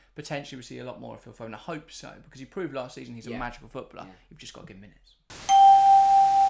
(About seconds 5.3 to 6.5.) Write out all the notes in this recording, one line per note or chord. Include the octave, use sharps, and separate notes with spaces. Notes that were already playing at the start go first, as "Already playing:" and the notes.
G5